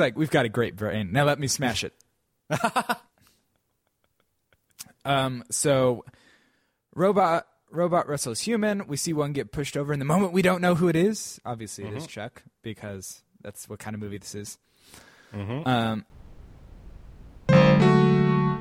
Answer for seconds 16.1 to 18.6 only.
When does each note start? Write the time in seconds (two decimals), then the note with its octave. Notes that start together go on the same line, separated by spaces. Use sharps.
17.49 G#1 D3 F#3 G#3 C5
17.80 A3 F#4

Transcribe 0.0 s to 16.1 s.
like, "We've got a great brain. Now let me smash it." um. So, robot robot wrestles human. We see one get pushed over in the moment. We don't know who it is. Obviously, it is Chuck because that's what kind of movie this is. Um,